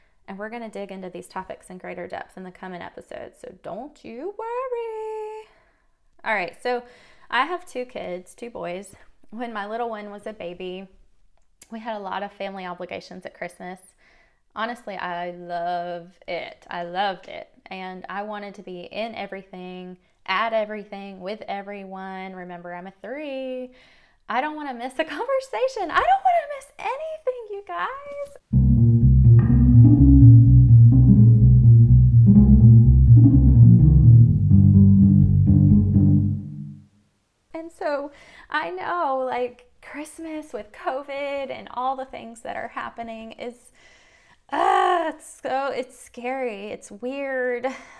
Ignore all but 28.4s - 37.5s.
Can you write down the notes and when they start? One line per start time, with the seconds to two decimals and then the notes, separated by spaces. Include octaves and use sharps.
28.53 C2 A#3
28.77 A#2
29.01 C2
29.24 A#2
29.42 A#3
29.49 C2 B3
29.73 A#2
29.84 D4
29.97 C2 C#4
30.21 A#2
30.45 B1
30.69 A#2
30.92 B1 C4
31.08 G3
31.15 A#2 G#3
31.40 B1
31.63 A#2
31.87 B1
32.12 A#2
32.26 G3
32.35 C2 G#3
32.51 A3
32.60 A#2
32.84 C2
33.07 A#2
33.17 D4
33.24 C#4
33.30 C2 C4
33.47 A#3
33.55 A#2
33.62 F3
33.79 C2 D#3
34.03 A#2
34.27 G1
34.50 G2 D3
34.74 G1 G3
34.98 G2 D3
35.21 G1
35.46 G2 D3
35.69 G1 G#3
35.94 G2 D3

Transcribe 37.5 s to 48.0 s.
And so I know, like, Christmas with COVID and all the things that are happening is, uh, it's so, it's scary. It's weird.